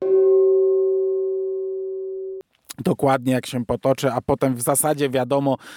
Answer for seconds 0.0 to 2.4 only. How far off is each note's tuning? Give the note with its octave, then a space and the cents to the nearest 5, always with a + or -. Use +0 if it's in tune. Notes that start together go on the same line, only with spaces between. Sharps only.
G4 -45 C#5 -35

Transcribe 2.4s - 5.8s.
dokładnie jak się potoczy, a potem w zasadzie wiadomo,